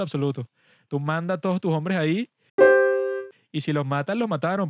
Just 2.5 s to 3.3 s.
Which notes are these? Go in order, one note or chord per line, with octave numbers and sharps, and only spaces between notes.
G4 C5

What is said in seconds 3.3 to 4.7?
y si los matan, los mataron.